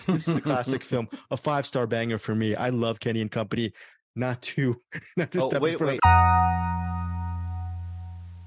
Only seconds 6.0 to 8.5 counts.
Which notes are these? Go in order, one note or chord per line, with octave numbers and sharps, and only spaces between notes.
F2 F#5 A#5 D#6